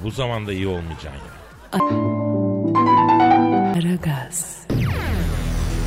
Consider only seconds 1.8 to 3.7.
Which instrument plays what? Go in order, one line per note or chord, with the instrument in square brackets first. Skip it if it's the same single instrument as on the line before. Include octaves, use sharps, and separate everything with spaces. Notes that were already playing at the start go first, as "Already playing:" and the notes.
Already playing: [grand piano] D4 [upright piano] C6
[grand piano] A2
A2
D4
G3
A2
E3
[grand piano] B3 [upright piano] C6
[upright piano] B5
[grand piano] E3 [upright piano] A5
[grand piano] E4 [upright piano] A5
[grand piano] B3 [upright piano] F#5
[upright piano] G5
[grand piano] B3
[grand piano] G3 [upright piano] F#5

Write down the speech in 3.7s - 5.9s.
Aragaz,